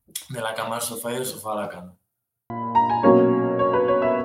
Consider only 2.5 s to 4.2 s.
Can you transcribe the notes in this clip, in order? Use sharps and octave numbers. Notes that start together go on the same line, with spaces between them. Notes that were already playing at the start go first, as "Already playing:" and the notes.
Already playing: A#2 B5
A#5
G#5
B2 F#3 A#3 C#4 C#5
C#5
B4
C#5
E5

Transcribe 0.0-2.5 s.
de la cama al sofá y del sofá a la cama.